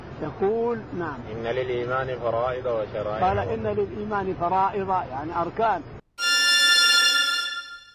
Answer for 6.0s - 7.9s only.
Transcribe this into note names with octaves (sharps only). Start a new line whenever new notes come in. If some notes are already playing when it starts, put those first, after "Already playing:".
F6 A6